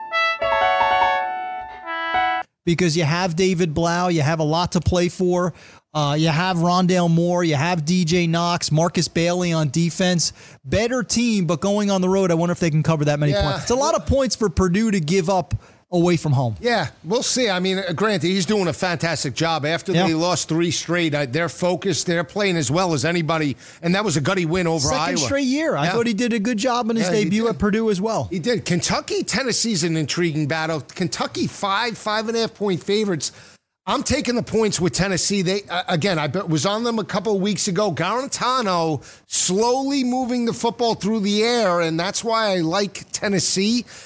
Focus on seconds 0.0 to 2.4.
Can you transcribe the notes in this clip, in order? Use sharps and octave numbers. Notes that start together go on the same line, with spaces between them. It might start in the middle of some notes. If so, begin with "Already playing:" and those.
Already playing: A5
E5
C#5 E5
A5
F#5
A5
F#5
A5
E4
F#5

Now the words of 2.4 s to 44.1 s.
because you have David Blough, you have a lot to play for. Uh, you have Rondale Moore, you have DJ Knox, Markus Bailey on defense. Better team, but going on the road, I wonder if they can cover that many Yeah. points. It's a lot of points for Purdue to give up away from home. Yeah, we'll see. I mean, uh, granted, he's doing a fantastic job. After Yeah. they lost three straight, uh, they're focused. They're playing as well as anybody, and that was a gutty win over Second Iowa. straight year. I Yeah. thought he did a good job in his Yeah, debut at Purdue as well. He did. Kentucky, Tennessee's an intriguing battle. Kentucky five, five and a half point favorites. I'm taking the points with Tennessee. They again, I was on them a couple of weeks ago. Guarantano slowly moving the football through the air, and that's why I like Tennessee.